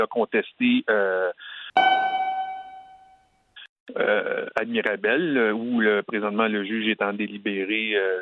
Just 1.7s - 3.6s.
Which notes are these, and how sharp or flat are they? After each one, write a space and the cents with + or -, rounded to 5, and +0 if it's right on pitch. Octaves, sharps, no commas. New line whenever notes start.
F#5 +45